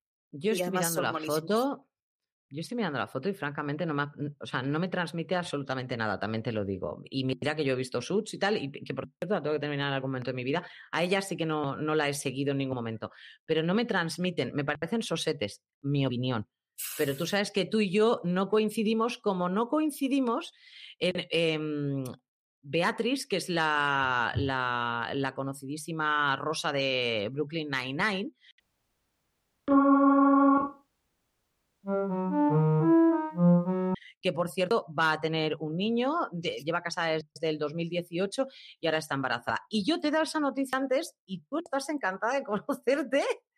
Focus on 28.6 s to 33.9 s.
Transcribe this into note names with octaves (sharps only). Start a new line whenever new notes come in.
C#4
G3
F#3
D4
D#3
E4
D#4
F3
F#3